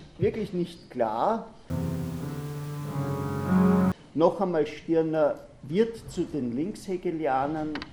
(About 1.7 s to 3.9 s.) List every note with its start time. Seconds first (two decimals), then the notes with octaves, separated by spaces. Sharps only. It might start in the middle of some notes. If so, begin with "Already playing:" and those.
Already playing: F#1 E2 C3
2.18 D3
2.82 G#1 F#2 C#3
3.46 F#3 G#3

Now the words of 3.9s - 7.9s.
Noch einmal, Stirner wird zu den Linkshegelianern